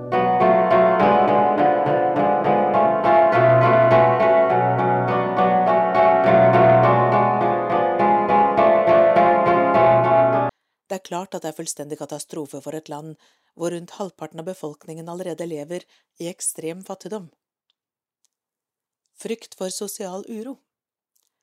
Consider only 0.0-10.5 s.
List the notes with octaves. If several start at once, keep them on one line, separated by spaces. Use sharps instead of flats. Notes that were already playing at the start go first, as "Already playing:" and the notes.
Already playing: B2 D4
F#3 B3 F#4
F#3 A3 F4
F#3 A3 F4
D3 G#3 B3
D3 G#3 B3
D3 F3 B3
D3 F3 B3
D3 F3 G#3 B3
D3 F3 G#3 B3
A3 C#4 F4
A3 C#4 F4
B2 A3 F4 B4
B2 A3 F4 B4
A3 C#4 F#4 B4
A3 C#4 F#4 B4
B2 F#3 C#4
B2 F#3 C#4
F#3 B3 D4 F#4
F#3 B3 D4 F#4
A3 C#4 F#4
A3 C#4 F#4
B2 F#3 A3 F4
B2 F#3 A3 F4
G#3 D4 F#4
G#3 D4 F#4
F3 B3 D4 G#4
F3 B3 D4 G#4
G#3 C#4 F4 B4
G#3 C#4 F4 B4
F3 A3 D4
F3 A3 D4
F3 G#3 C#4 F4
F3 G#3 C#4 F4
B2 A3 C#4
B2 A3 C#4
D4 G#4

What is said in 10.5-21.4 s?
Det er klart at det er fullstendig katastrofe for et land hvor rundt halvparten av befolkningen allerede lever i ekstrem fattigdom. Frykt for sosial uro